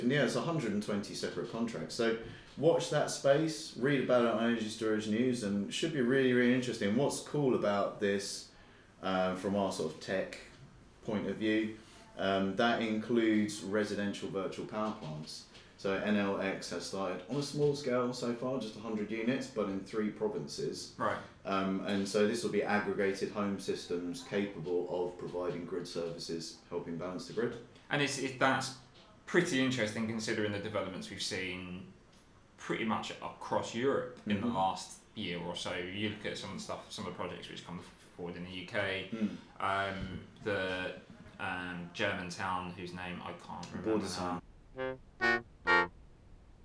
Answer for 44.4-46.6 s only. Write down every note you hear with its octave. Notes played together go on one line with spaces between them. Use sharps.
C3
A#2 F#4
F2 A#4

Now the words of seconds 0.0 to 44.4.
And yeah, it's 120 separate contracts. So watch that space, read about it on Energy Storage News, and it should be really, really interesting. What's cool about this uh, from our sort of tech point of view, um, that includes residential virtual power plants. So Enel X has started on a small scale so far, just 100 units, but in three provinces. Right. Um, and so this will be aggregated home systems capable of providing grid services, helping balance the grid. And it's, it, that's pretty interesting considering the developments we've seen pretty much across Europe in the Mhm. last year or so. You look at some of the stuff, some of the projects which come forward in the UK. Hmm. Um, the um, German town whose name I can't remember Bordesholm.